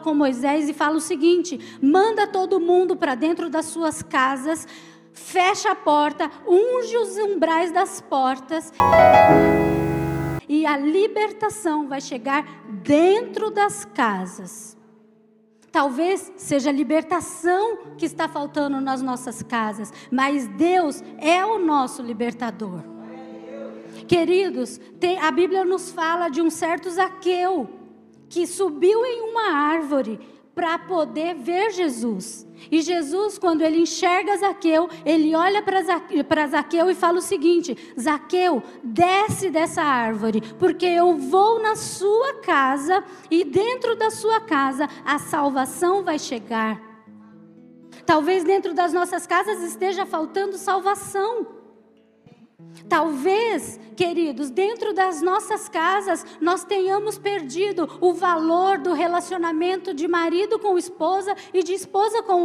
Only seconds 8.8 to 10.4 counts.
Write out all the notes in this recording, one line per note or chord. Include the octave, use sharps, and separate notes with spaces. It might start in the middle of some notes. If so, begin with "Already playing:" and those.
Already playing: F#2 G#5 A#5 B5 C#6
E5
D#5 F#5
E5 G#5
C#2 C#3 E3